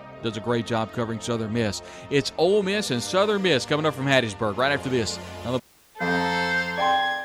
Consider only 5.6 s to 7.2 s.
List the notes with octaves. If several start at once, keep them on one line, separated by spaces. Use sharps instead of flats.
F2 A4 C5 A#5
D5 G5 C6 G#6